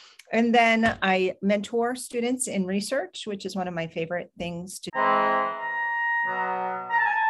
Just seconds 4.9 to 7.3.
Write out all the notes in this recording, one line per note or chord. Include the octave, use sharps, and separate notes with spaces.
E3 G#3 C4 E4 A#5
A#5
B2 F#3 B3
A#5
A5
G#5
A5